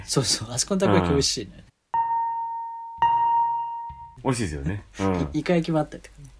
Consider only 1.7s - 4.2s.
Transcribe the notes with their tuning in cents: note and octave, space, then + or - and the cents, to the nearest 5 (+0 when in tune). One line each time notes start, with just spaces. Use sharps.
A#5 -20
A#5 +0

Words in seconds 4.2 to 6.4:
美味しいですよね。うん。イカ焼きもあったりとかね。